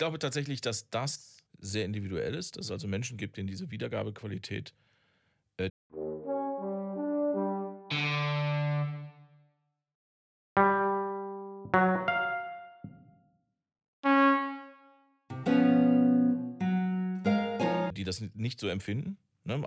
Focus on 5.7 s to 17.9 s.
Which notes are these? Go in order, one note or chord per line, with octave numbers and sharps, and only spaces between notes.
D#2
C#4
G3
D4
G3
D3
G3
F#3
F5
C#4
C3
B2 F3 B3 C#4 C#5
F#3
G#3 A#4 F5
F3 D#4 F4 C#5 G#5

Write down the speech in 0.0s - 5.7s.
glaube tatsächlich, dass das sehr individuell ist, dass es also Menschen gibt, denen diese Wiedergabequalität, äh,